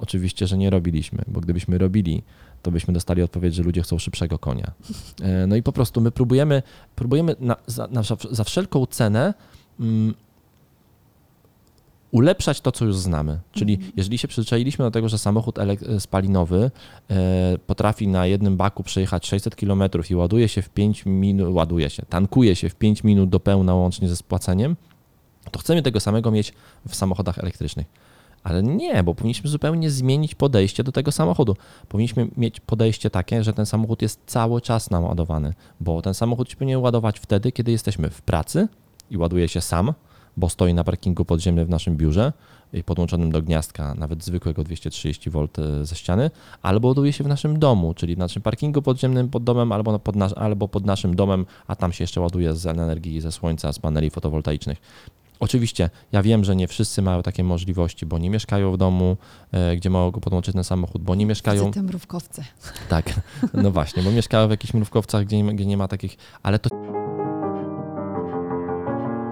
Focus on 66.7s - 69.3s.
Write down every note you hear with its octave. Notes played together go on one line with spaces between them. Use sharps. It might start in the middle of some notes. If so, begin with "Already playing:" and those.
G#2 G#4
G#2
G#4
D#3
G#4
D#3
G2 G4
D#3
D#3
G2
F2
F2
F2
F2
A#2 C#4
A#2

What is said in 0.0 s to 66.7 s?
oczywiście, że nie robiliśmy, bo gdybyśmy robili, to byśmy dostali odpowiedź, że ludzie chcą szybszego konia. E, No i po prostu my próbujemy, próbujemy na, za, na, za wszelką cenę mm, ulepszać to, co już znamy. Czyli mhm. jeżeli się przyzwyczailiśmy do tego, że samochód spalinowy e, potrafi na jednym baku przejechać 600 km i ładuje się w 5 minut, ładuje się, tankuje się w 5 minut do pełna łącznie ze spłaceniem, to chcemy tego samego mieć w samochodach elektrycznych. Ale nie, bo powinniśmy zupełnie zmienić podejście do tego samochodu. Powinniśmy mieć podejście takie, że ten samochód jest cały czas naładowany, bo ten samochód się powinien ładować wtedy, kiedy jesteśmy w pracy i ładuje się sam, bo stoi na parkingu podziemnym w naszym biurze i podłączonym do gniazdka, nawet zwykłego 230V e, ze ściany, albo ładuje się w naszym domu, czyli w naszym parkingu podziemnym pod domem, albo pod, albo pod naszym domem, a tam się jeszcze ładuje z energii ze słońca, z paneli fotowoltaicznych. Oczywiście, ja wiem, że nie wszyscy mają takie możliwości, bo nie mieszkają w domu, e, gdzie mogą podłączyć ten samochód, bo nie mieszkają. Widzę te mrówkowce. Tak, no właśnie, bo mieszkają w jakichś mrówkowcach, gdzie nie, gdzie nie ma takich, ale to